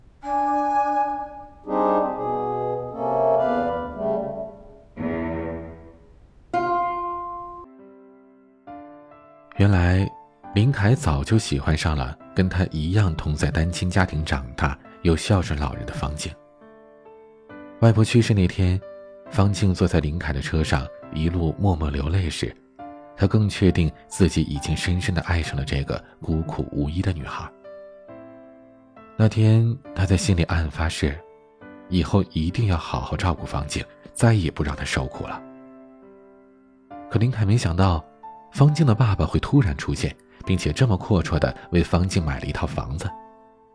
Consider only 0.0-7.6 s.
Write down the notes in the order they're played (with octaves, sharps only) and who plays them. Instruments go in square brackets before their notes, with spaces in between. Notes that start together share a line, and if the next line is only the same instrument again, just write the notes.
[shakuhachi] D4 [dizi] G#5
[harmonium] G3 C4 D4 D#4 G4 G#4
B2 G#4
C3 A#3 C#4 A4
E2 B4 D5 F5
D2
C#3 G3 A3
[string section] E2
[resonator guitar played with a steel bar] F4